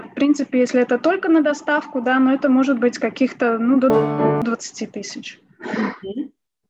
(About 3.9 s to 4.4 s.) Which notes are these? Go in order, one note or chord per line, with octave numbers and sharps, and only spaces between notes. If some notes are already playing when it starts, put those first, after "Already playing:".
Already playing: D3 A3 D4
D3 A3 D4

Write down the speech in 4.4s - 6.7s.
20 тысяч.